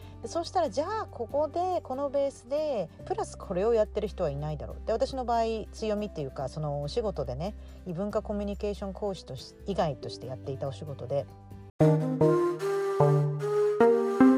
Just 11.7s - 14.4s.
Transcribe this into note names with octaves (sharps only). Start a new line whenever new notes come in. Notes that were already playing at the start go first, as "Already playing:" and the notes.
D#3 D4
C4
D#3 F4
G4
D3
G#4
A#3 G4 G#4
C4